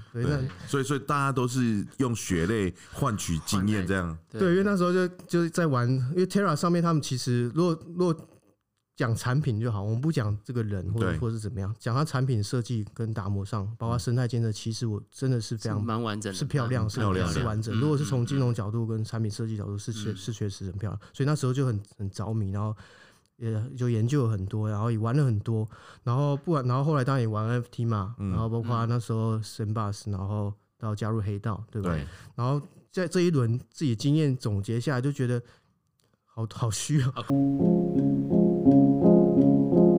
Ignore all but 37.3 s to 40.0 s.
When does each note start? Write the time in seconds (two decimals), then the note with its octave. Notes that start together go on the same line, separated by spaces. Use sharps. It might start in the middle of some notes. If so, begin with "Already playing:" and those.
Already playing: C#3
37.59 F3 G#3
37.95 C#3
38.30 F3 G#3
38.65 C#3
39.01 F3 G#3
39.36 C#3
39.72 F3 G#3